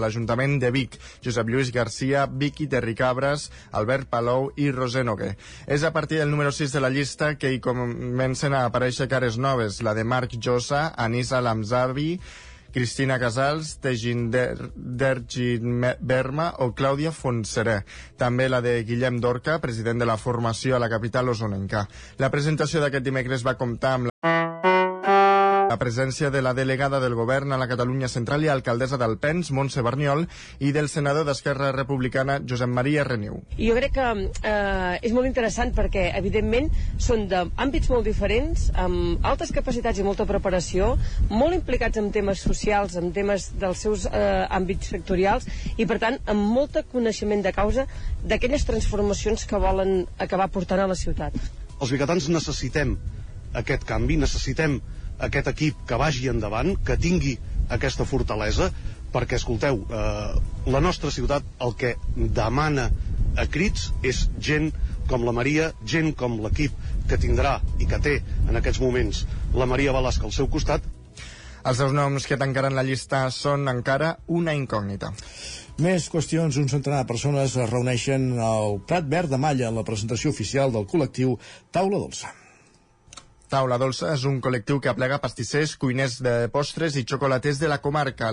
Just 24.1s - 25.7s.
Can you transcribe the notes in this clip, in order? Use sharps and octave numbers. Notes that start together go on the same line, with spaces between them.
E3
F#3
G3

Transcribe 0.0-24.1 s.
l'Ajuntament de Vic, Josep Lluís Garcia, Vicky Terri Cabres, Albert Palou i Roser Noguer. És a partir del número 6 de la llista que hi comencen a aparèixer cares noves, la de Marc Josa, Anissa Lamzavi, Cristina Casals, Tejinder Dergin Berma o Clàudia Fontserè. També la de Guillem Dorca, president de la formació a la capital osonenca. La presentació d'aquest dimecres va comptar amb